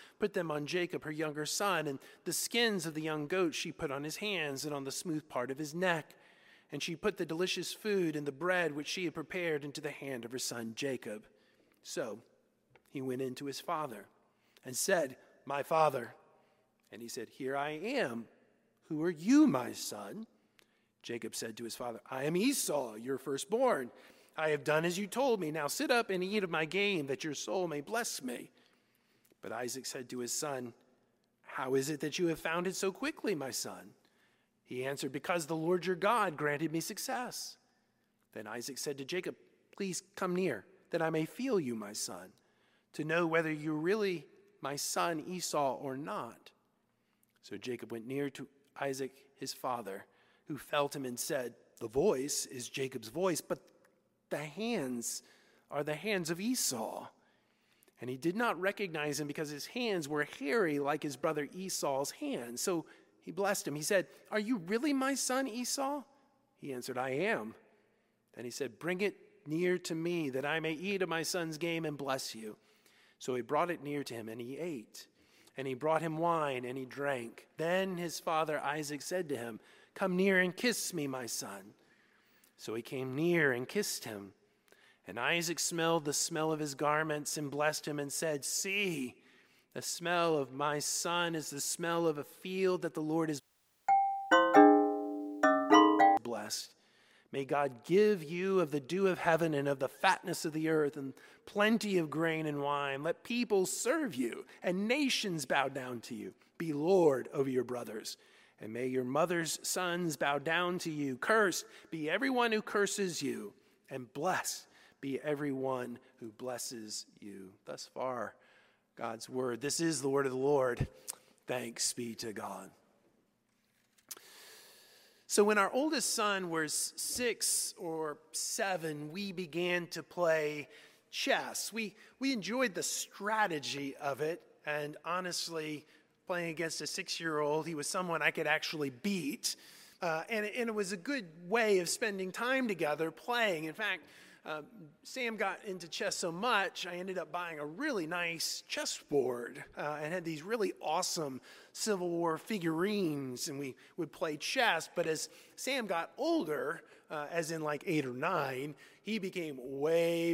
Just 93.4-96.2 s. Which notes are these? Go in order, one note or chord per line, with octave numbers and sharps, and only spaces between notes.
G5
E4 C5 F5 C6 D#6
D4 G#4 D#5 G5 E6
C#4 D#5 D6 E6
D#4 G#4 A4 F5 B5 C6
D5 F5 G5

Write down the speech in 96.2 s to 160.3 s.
blessed. May God give you of the dew of heaven and of the fatness of the earth and plenty of grain and wine. Let people serve you and nations bow down to you. Be Lord over your brothers. And may your mother's sons bow down to you. Cursed be everyone who curses you, and blessed be everyone who blesses you. Thus far, God's word. This is the word of the Lord. Thanks be to God. So, when our oldest son was six or seven, we began to play chess. We, we enjoyed the strategy of it, and honestly, playing against a six year old, he was someone I could actually beat. Uh, and, and it was a good way of spending time together playing. In fact, uh, Sam got into chess so much, I ended up buying a really nice chessboard uh, and had these really awesome Civil War figurines, and we would play chess. But as Sam got older, uh, as in like eight or nine, he became way